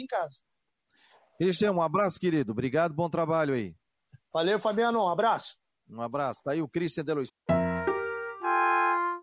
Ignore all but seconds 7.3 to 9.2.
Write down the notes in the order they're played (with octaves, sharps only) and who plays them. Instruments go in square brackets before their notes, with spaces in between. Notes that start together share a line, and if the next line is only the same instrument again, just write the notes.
[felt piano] F2 E5 [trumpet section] A#4
[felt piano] G4
[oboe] F4 [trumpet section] A4 G5 G#5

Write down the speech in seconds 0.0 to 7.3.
em casa. Cristian, um abraço, querido. Obrigado, bom trabalho aí. Valeu, Fabiano. Um abraço. Um abraço. Tá aí o Cristian Delos